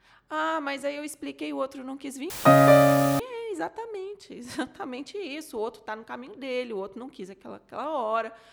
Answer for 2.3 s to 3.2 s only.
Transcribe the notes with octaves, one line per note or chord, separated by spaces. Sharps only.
C#3 D#5 D#6
D5